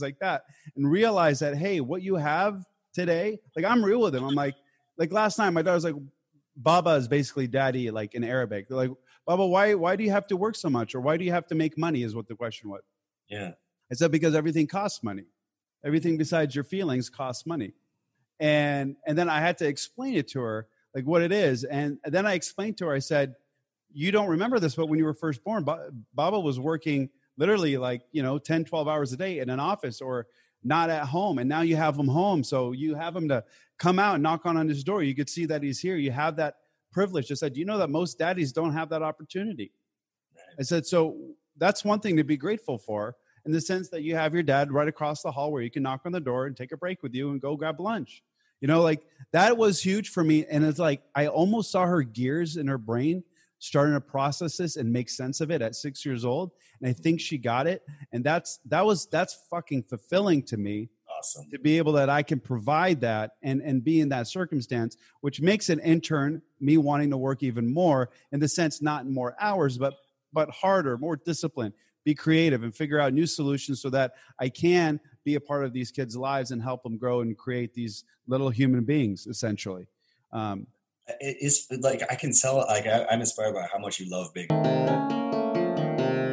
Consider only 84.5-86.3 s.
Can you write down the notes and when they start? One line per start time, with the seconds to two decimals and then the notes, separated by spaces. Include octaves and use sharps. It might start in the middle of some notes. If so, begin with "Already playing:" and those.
Already playing: D#3 A3 C4
84.64 C3
84.87 C#4
85.10 A#3
85.32 A3
85.55 F3
85.77 D#3
85.98 C3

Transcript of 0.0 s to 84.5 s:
like that and realize that hey what you have today like i'm real with them. I'm like like last time my daughter was like baba is basically daddy like in arabic. They're like baba why why do you have to work so much? Or why do you have to make money? is what the question was. Yeah. I said because everything costs money. Everything besides your feelings costs money. And and then i had to explain it to her like what it is. And then i explained to her i said you don't remember this but when you were first born baba was working literally like you know 10 12 hours a day in an office or not at home and now you have him home so you have him to come out and knock on, on his door you could see that he's here you have that privilege i said do you know that most daddies don't have that opportunity i said so that's one thing to be grateful for in the sense that you have your dad right across the hall where you can knock on the door and take a break with you and go grab lunch. You know, like that was huge for me. And it's like I almost saw her gears in her brain starting to process this and make sense of it at six years old. And I think she got it. And that's that was that's fucking fulfilling to me. Awesome. To be able that I can provide that and and be in that circumstance, which makes an intern me wanting to work even more in the sense not more hours, but but harder, more discipline, be creative and figure out new solutions so that I can be a part of these kids' lives and help them grow and create these little human beings, essentially. Um, it's like I can tell, like I, I'm inspired by how much you love being